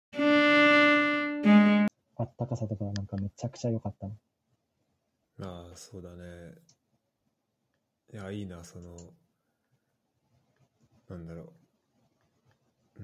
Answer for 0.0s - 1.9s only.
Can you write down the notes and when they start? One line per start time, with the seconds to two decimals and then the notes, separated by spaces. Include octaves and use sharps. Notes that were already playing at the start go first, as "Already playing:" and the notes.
0.18 D4
1.44 G#3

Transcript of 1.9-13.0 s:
あったかさとかなんかめちゃくちゃ良かったの。ああ、そうだね。いや、いいな、その、なんだろう。